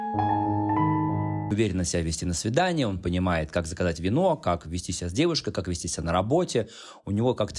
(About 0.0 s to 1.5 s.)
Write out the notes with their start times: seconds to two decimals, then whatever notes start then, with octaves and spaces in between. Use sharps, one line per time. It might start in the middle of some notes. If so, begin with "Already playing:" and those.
Already playing: A3 G#5
0.14 G#2
0.19 G#5
0.29 A5
0.45 G#2
0.69 A5
0.76 D#3 B5
1.09 G#2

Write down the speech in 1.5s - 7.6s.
уверенно себя вести на свидание, он понимает, как заказать вино, как вести себя с девушкой, как вести себя на работе. У него как-то